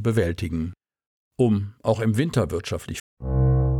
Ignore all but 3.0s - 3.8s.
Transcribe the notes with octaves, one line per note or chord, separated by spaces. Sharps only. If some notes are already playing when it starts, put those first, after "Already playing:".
C2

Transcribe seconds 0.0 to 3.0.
bewältigen. Um auch im Winter wirtschaftlich